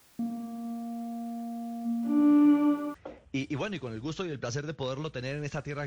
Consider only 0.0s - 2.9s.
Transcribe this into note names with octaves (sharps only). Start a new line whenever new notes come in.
A#3
D4